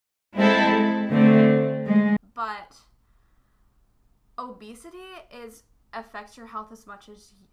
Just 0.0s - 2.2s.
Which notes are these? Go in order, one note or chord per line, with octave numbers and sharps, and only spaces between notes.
G#3 C4 E4 A4
D3 A3 C4
G#3